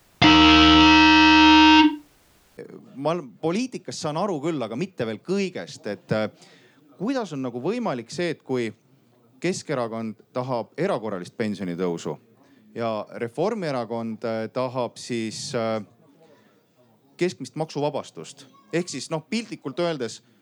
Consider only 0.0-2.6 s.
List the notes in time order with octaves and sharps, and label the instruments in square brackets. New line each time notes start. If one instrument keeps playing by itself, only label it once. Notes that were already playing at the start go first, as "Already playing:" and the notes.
[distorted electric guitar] D#4 F5